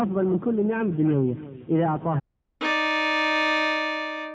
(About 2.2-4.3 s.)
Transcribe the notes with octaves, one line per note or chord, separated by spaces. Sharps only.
D#4 D5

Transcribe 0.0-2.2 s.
أفضل من كل النعم الدنيوية إذا أعطاه